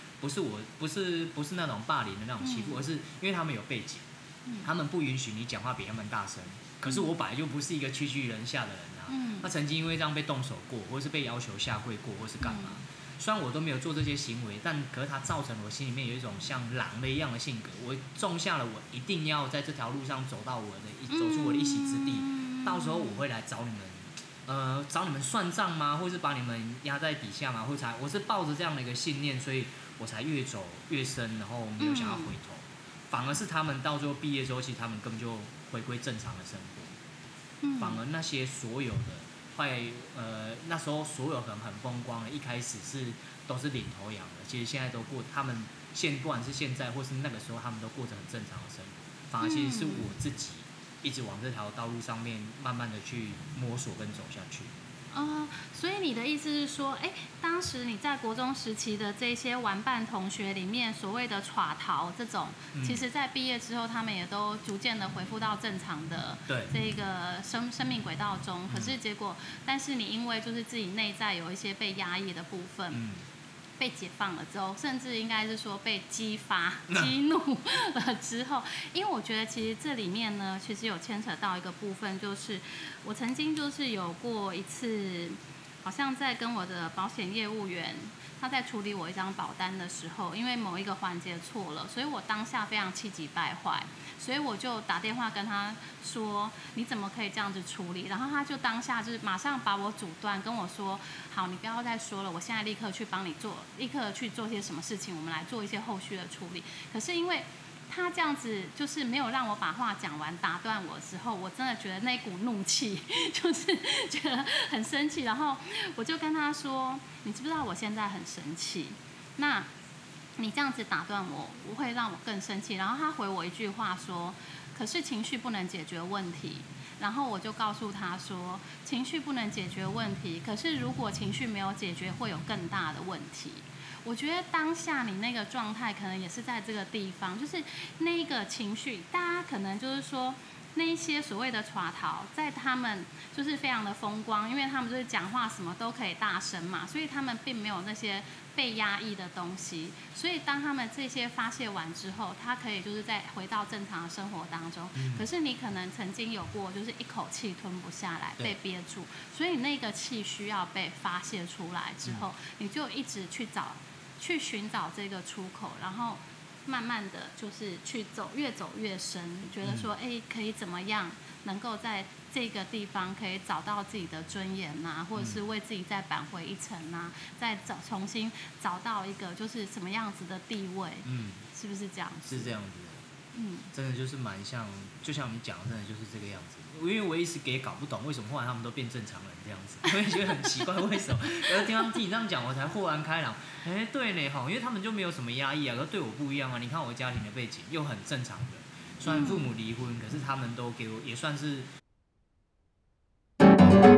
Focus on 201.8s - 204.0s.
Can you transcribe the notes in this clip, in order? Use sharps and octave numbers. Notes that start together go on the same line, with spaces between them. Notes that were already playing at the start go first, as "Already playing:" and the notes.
B2 E3 G3 A3 C#4
F#2 E3 B3 E4
A#2 G3 B4
G#2 B3 G#4 A4 C#5 F#5